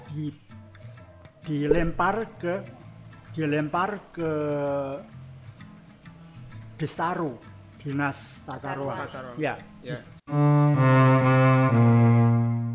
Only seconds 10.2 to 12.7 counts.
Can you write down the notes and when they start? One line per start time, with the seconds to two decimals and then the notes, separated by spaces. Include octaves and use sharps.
10.30 D3
10.77 C3
11.23 C3
11.72 A#2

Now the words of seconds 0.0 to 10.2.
di dilempar ke dilempar ke Destaru, Dinas Tata Ruang. Ya, di-